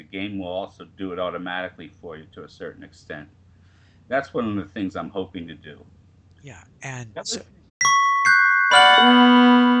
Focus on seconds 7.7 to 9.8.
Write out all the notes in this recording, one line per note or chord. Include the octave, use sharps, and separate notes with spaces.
C#6 B6
F#6 G6 C7
D5 F#5 B5 F6 F#7
B3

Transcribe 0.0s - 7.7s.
The game will also do it automatically for you to a certain extent. That's one of the things I'm hoping to do. Yeah, and so,